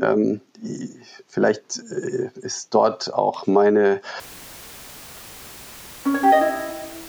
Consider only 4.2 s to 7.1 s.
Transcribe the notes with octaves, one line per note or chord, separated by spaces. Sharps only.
C#4
C#5
G4
D#5
E4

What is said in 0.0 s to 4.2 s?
Ähm, vielleicht äh, ist dort auch meine